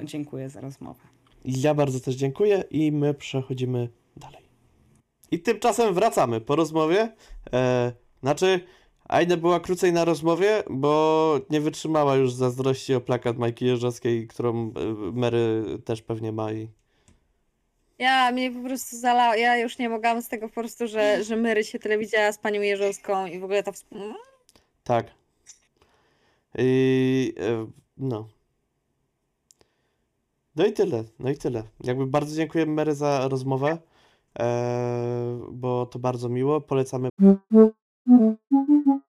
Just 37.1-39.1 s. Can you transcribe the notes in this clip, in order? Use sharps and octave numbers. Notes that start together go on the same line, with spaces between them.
G3
A3
B3
A3
C#4
D4
C#4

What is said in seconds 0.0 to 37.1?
dziękuję za rozmowę. Ja bardzo też dziękuję i my przechodzimy dalej. I tymczasem wracamy po rozmowie. E, znaczy, Aina była krócej na rozmowie, bo nie wytrzymała już zazdrości o plakat Majki Jerzowskiej, którą e, Mary też pewnie ma i Ja mnie po prostu zala, ja już nie mogłam z tego po prostu, że, że Mary się tyle widziała z panią Jeżowską i w ogóle ta współ... tak. I e, no. No i tyle, no i tyle. Jakby bardzo dziękuję Mary za rozmowę, bo to bardzo miło. Polecamy